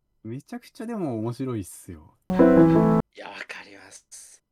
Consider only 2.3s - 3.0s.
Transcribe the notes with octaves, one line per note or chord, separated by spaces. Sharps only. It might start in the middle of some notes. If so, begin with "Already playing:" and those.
Already playing: F#3
C4 E4 B4
E3
A3 E4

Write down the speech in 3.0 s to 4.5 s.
いやわかります。